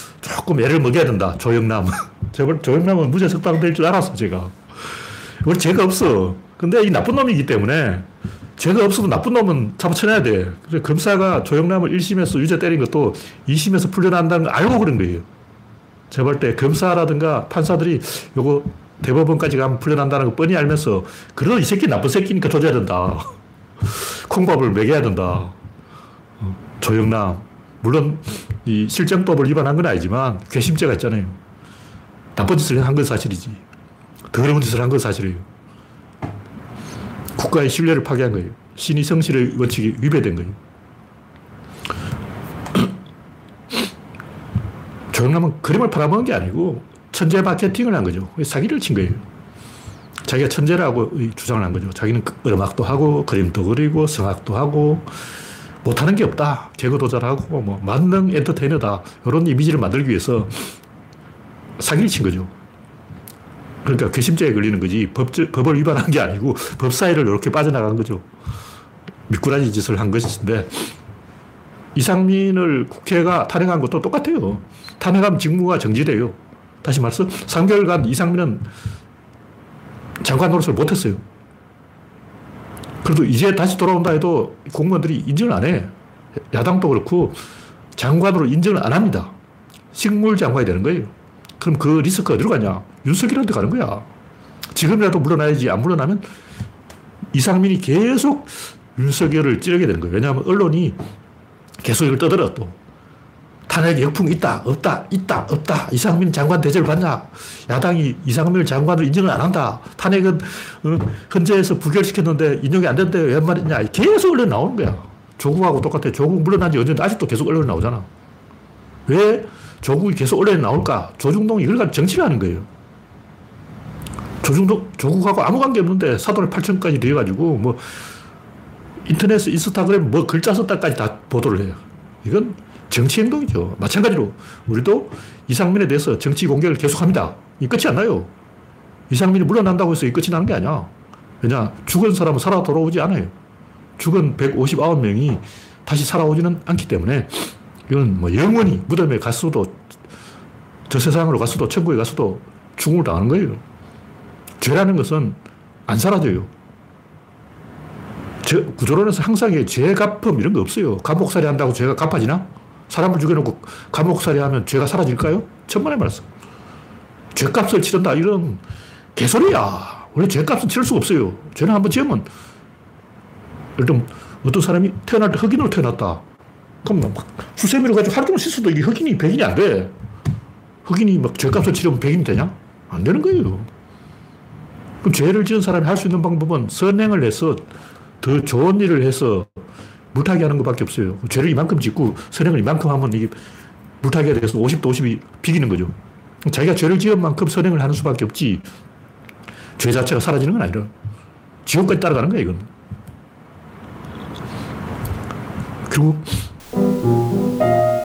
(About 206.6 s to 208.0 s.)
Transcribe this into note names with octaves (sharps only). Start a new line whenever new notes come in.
G3 B3
A#2
G3 B3
A#2 D#5 F5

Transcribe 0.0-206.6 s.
조금 애를 먹여야 된다. 조영남. 조영남은 무죄 석방 될 줄 알았어, 제가. 우리 죄가 없어. 근데 이 나쁜 놈이기 때문에 죄가 없어도 나쁜 놈은 잡아쳐내야 돼. 그래서 검사가 조영남을 1심에서 유죄 때린 것도 2심에서 풀려난다는 걸 알고 그런 거예요. 제가 볼때 검사라든가 판사들이 요거 대법원까지 가면 풀려난다는 거 뻔히 알면서 그래도 이 새끼 나쁜 새끼니까 조져야 된다. 콩밥을 먹여야 된다. 어, 조영남. 물론 이 실정법을 위반한 건 아니지만 괘씸죄가 있잖아요. 나쁜 짓을 한 건 사실이지. 더러운 짓을 한 건 사실이에요. 국가의 신뢰를 파괴한 거예요. 신의 성실의 원칙이 위배된 거예요. 조영남은 그림을 팔아먹은 게 아니고 천재 마케팅을 한 거죠. 사기를 친 거예요. 자기가 천재라고 주장을 한 거죠. 자기는 그 음악도 하고, 그림도 그리고, 성악도 하고, 못하는 게 없다. 개그도 잘하고, 뭐, 만능 엔터테이너다. 이런 이미지를 만들기 위해서 사기를 친 거죠. 그러니까 괘씸죄에 걸리는 거지. 법, 법을 위반한 게 아니고 법 사이를 이렇게 빠져나간 거죠. 미꾸라지 짓을 한 것인데 이상민을 국회가 탄핵한 것도 똑같아요. 탄핵하면 직무가 정지돼요. 다시 말해서 3개월간 이상민은 장관 노릇을 못했어요. 그래도 이제 다시 돌아온다 해도 공무원들이 인정을 안 해. 야당도 그렇고 장관으로 인정을 안 합니다. 식물 장관이 되는 거예요. 그럼 그 리스크가 어디로 가냐? 윤석열한테 가는 거야. 지금이라도 물러나야지. 안 물러나면 이상민이 계속 윤석열을 찌르게 되는 거예요. 왜냐하면 언론이 계속 이걸 떠들어 또. 탄핵 역풍 있다, 없다, 있다, 없다. 이상민 장관 대접을 받냐? 야당이 이상민 장관을 인정을 안 한다. 탄핵은 어, 헌재에서 부결시켰는데 인용이 안 된대. 왜 말이냐? 계속 언론 나오는 거야. 조국하고 똑같아. 조국 물러난 지 언제인데 아직도 계속 언론 나오잖아. 왜 조국이 계속 언론에 나올까? 조중동이 이걸 가지고 정치를 하는 거예요. 조중동, 조국하고 아무 관계 없는데 사돈을 8천까지 되어가지고 뭐 인터넷, 인스타그램 뭐 글자 썼다까지 다 보도를 해요. 이건 정치 행동이죠. 마찬가지로 우리도 이상민에 대해서 정치 공격을 계속합니다. 이 끝이 안 나요. 이상민이 물러난다고 해서 이 끝이 나는 게 아니야. 왜냐, 죽은 사람은 살아 돌아오지 않아요. 죽은 159명이 다시 살아오지는 않기 때문에 이건 뭐 영원히 무덤에 갔어도 저 세상으로 갔어도 천국에 갔어도 죽음을 당하는 거예요. 죄라는 것은 안 사라져요. 저, 구조론에서 항상 죄 갚음 이런 거 없어요. 감옥살이 한다고 죄가 갚아지나? 사람을 죽여놓고 감옥살이 하면 죄가 사라질까요? 천만의 말씀. 죄값을 치른다. 이런 개소리야. 원래 죄값은 치를 수가 없어요. 죄는 한번 지으면, 일단 어떤 사람이 태어날 때 흑인으로 태어났다. 그럼 막 수세미로 가지고 하루 종일 씻어도 이게 흑인이 백인이 안 돼. 흑인이 막 죄값을 치르면 백인이 되냐? 안 되는 거예요. 그럼 죄를 지은 사람이 할 수 있는 방법은 선행을 해서 더 좋은 일을 해서 물타기 하는 것밖에 없어요. 죄를 이만큼 짓고 선행을 이만큼 하면 이게 물타기가 돼서 50도 50이 비기는 거죠. 자기가 죄를 지은 만큼 선행을 하는 수밖에 없지. 죄 자체가 사라지는 건 아니라 지옥까지 따라가는 거야, 이건. 그리고